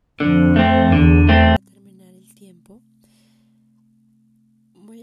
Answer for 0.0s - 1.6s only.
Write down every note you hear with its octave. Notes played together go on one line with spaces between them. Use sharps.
F2 D3
A3 C4
E2 D3
A3 C4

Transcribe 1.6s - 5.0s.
a terminar el tiempo. Voy